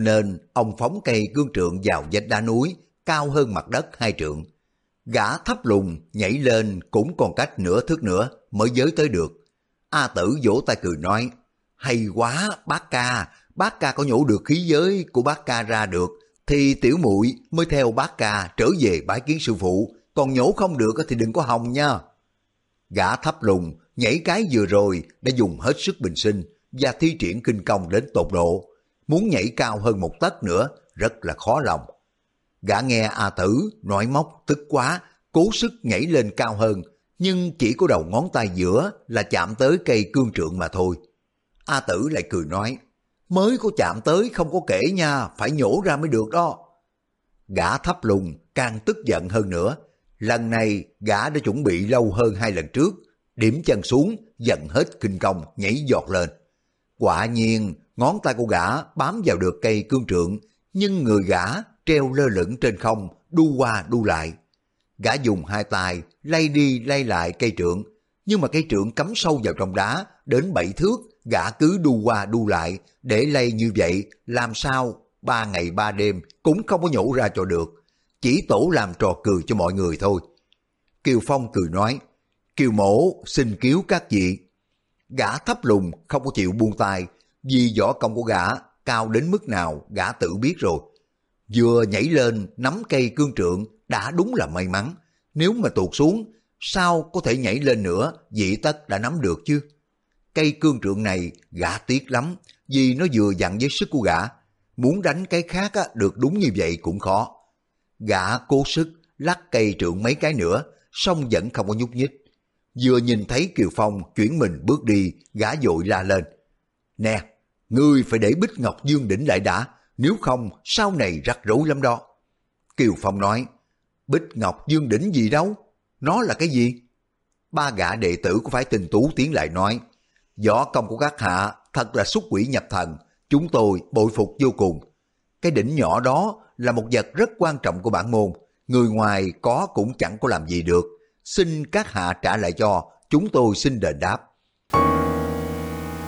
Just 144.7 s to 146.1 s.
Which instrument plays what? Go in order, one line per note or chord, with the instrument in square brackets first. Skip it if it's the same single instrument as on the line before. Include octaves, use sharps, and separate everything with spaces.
[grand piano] E2 D#3 A#3 C#4 C#6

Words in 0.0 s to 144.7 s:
nên ông phóng cây cương trượng vào vách đá núi, cao hơn mặt đất hai trượng. Gã thấp lùng nhảy lên cũng còn cách nửa thước nữa mới giới tới được. A tử vỗ tay cười nói, hay quá bác ca, bác ca có nhổ được khí giới của bác ca ra được, thì tiểu muội mới theo bác ca trở về bái kiến sư phụ, còn nhổ không được thì đừng có hòng nha. Gã thấp lùng, nhảy cái vừa rồi đã dùng hết sức bình sinh và thi triển kinh công đến tột độ. Muốn nhảy cao hơn một tấc nữa rất là khó lòng. Gã nghe A Tử nói móc tức quá, cố sức nhảy lên cao hơn, nhưng chỉ có đầu ngón tay giữa là chạm tới cây cương trượng mà thôi. A Tử lại cười nói, mới có chạm tới không có kể nha, phải nhổ ra mới được đó. Gã thấp lùng càng tức giận hơn nữa, Lần này gã đã chuẩn bị lâu hơn hai lần trước, điểm chân xuống, giận hết kinh công, nhảy giọt lên. Quả nhiên, ngón tay của gã bám vào được cây cương trượng, nhưng người gã treo lơ lửng trên không, đu qua đu lại. Gã dùng hai tay lay đi lay lại cây trượng, nhưng mà cây trượng cắm sâu vào trong đá, đến bảy thước, gã cứ đu qua đu lại, để lây như vậy, làm sao ba ngày ba đêm cũng không có nhổ ra cho được chỉ tổ làm trò cười cho mọi người thôi. Kiều Phong cười nói, Kiều mổ xin cứu các vị. Gã thấp lùng không có chịu buông tay, vì võ công của gã cao đến mức nào gã tự biết rồi. Vừa nhảy lên nắm cây cương trượng đã đúng là may mắn. Nếu mà tuột xuống, sao có thể nhảy lên nữa, dị tất đã nắm được chứ. Cây cương trượng này gã tiếc lắm, vì nó vừa dặn với sức của gã. muốn đánh cái khác á, được đúng như vậy cũng khó. Gã cố sức lắc cây trượng mấy cái nữa, song vẫn không có nhúc nhích. Vừa nhìn thấy Kiều Phong chuyển mình bước đi, gã dội la lên. Nè, ngươi phải để Bích Ngọc Dương đỉnh lại đã, nếu không sau này rắc rối lắm đó. Kiều Phong nói, Bích Ngọc Dương đỉnh gì đâu, nó là cái gì? Ba gã đệ tử của phái tình tú tiến lại nói, võ công của các hạ thật là xuất quỷ nhập thần, chúng tôi bội phục vô cùng. Cái đỉnh nhỏ đó là một vật rất quan trọng của bản môn, người ngoài có cũng chẳng có làm gì được. Xin các hạ trả lại cho, chúng tôi xin đền đáp.